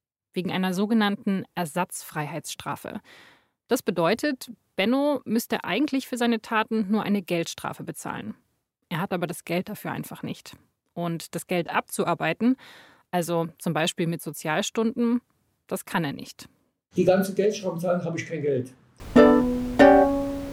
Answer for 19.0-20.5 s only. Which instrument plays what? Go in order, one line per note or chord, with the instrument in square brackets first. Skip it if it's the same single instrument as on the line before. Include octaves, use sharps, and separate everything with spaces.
[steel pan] B3 [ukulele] D4 A4 D5
[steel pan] C#4 [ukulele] G4 D5 F#5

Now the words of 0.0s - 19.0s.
wegen einer sogenannten Ersatzfreiheitsstrafe. Das bedeutet, Benno müsste eigentlich für seine Taten nur eine Geldstrafe bezahlen. Er hat aber das Geld dafür einfach nicht. Und das Geld abzuarbeiten, also zum Beispiel mit Sozialstunden, das kann er nicht. Die ganze Geldstrafe zahlen habe ich kein Geld.